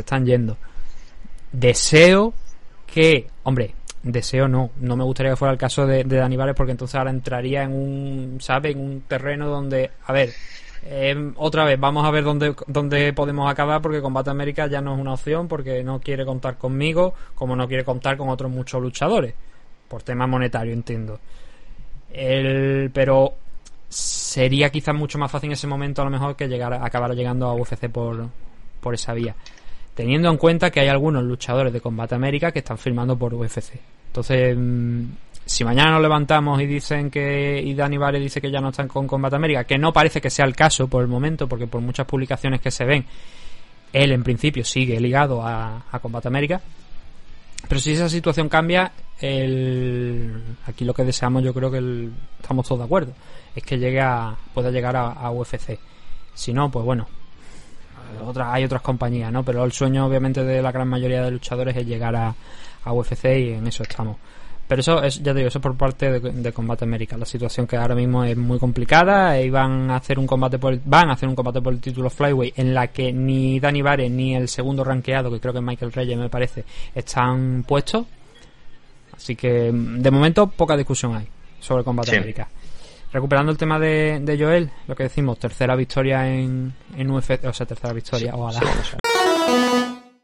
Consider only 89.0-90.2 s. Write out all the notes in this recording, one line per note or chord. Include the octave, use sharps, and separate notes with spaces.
A#4
F#4
E4
E4
B3